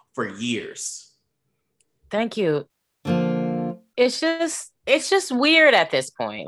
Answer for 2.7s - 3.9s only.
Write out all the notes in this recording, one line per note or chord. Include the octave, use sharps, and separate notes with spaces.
D3 F3 A#3 F4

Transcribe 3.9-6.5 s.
It's just, it's just weird at this point.